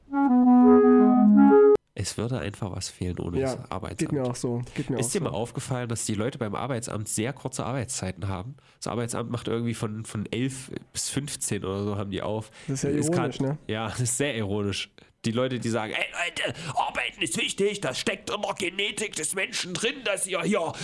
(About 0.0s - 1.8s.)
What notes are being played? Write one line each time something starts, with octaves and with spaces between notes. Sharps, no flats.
C#4
B3
B3
G#4
B3
G#3
G#3
C#4
G#4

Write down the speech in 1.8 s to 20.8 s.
Es würde einfach was fehlen ohne Ja, das Arbeitsamt. geht mir auch so. Geht mir Ist auch dir so. mal aufgefallen, dass die Leute beim Arbeitsamt sehr kurze Arbeitszeiten haben? Das Arbeitsamt macht irgendwie von, von 11 bis 15 oder so haben die auf. Das ist ja ironisch, ne? Ja, das ist sehr ironisch. Die Leute, die sagen, ey Leute, Arbeiten ist wichtig, das steckt in der Genetik des Menschen drin, dass ihr hier